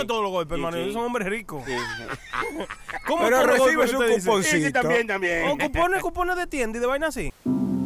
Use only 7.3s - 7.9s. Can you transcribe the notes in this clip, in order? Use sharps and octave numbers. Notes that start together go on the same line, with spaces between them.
F2 C3 G3